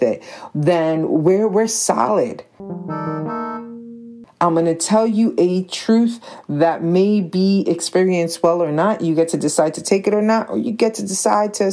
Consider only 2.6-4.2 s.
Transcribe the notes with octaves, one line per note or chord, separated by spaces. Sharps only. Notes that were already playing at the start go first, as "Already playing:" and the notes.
Already playing: G3
F3
D#3 D#4 A4 D5
D#3
A3 A#3 D#4 A4